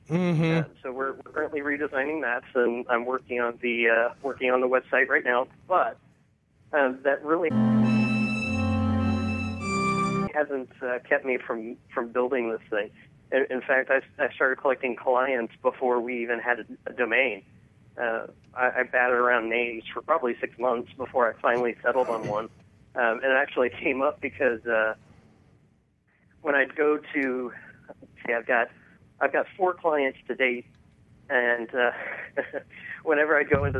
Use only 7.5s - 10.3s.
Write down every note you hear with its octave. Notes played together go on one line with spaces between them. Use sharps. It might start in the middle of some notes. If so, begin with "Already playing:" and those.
Already playing: B2 A3 C4
E6
F#2 F#3 A3 C4
E6
C3 E3 G3 D6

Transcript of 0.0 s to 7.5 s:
Mm-hmm. Uh, so we're, we're currently redesigning that, and I'm working on the uh, working on the website right now. But uh, that really